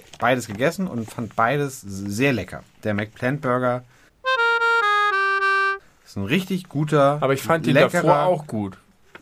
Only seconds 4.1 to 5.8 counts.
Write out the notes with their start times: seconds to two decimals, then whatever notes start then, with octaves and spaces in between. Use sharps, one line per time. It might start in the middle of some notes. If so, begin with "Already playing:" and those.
4.26 C5
4.37 A#4
4.59 A#4
4.82 G#4
5.12 G4
5.40 G4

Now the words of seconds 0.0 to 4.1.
beides gegessen und fand beides sehr lecker. Der McPlant Burger